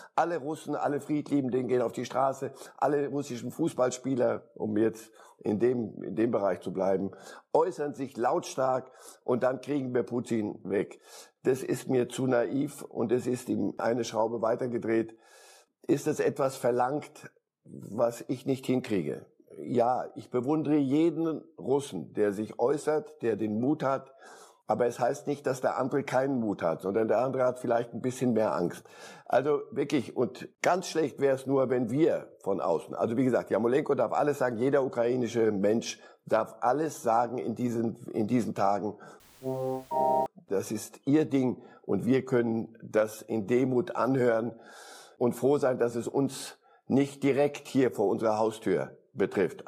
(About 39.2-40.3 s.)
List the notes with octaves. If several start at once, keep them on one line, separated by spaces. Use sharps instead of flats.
C3
C#2 G3 D#5 E5 G5 A#5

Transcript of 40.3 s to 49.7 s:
Das ist ihr Ding und wir können das in Demut anhören und froh sein, dass es uns nicht direkt hier vor unserer Haustür betrifft.